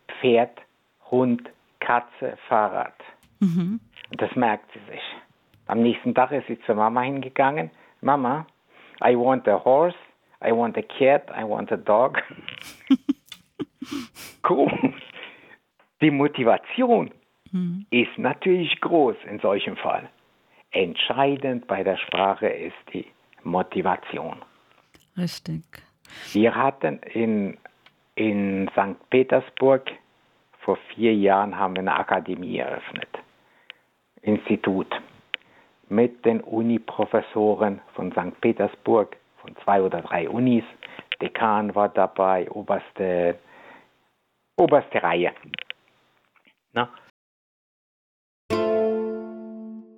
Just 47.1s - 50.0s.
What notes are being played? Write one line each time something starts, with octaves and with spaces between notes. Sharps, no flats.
A3 F4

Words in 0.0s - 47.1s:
Pferd, Hund, Katze, Fahrrad. Mhm. Und das merkt sie sich. Am nächsten Tag ist sie zur Mama hingegangen. Mama, I want a horse, I want a cat, I want a dog. cool. Die Motivation mhm. ist natürlich groß in solchem Fall. Entscheidend bei der Sprache ist die Motivation. Richtig. Wir hatten in, in St. Petersburg vor vier Jahren haben wir eine Akademie eröffnet. Institut. Mit den Uni-Professoren von St. Petersburg, von zwei oder drei Unis. Dekan war dabei, oberste, oberste Reihe. Na?